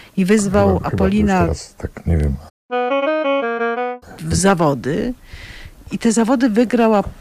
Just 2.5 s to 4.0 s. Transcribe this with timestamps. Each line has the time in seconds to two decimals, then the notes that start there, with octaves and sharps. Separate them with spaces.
2.72 B3
2.90 C#4
3.01 C#4
3.06 D#4
3.24 C#4
3.42 A#3
3.59 A#3
3.77 B3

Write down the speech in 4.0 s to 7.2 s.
w zawody. I te zawody wygrał.